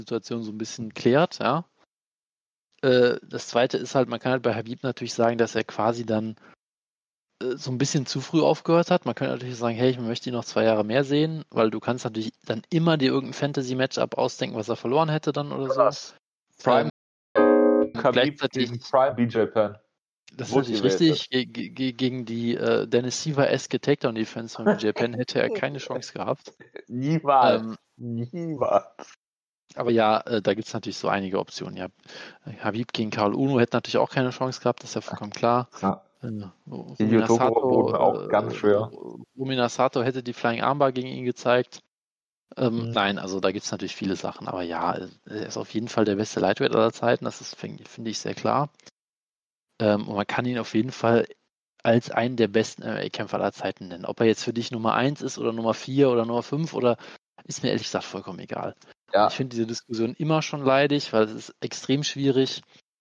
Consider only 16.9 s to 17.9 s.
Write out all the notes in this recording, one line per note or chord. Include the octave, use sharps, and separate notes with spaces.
B3 D#4 G#4 C5 C#5